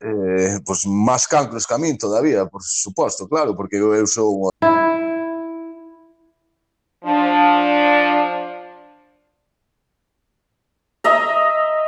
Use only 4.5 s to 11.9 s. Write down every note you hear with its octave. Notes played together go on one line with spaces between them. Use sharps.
E4
F3 D4
D#5 E5 A#5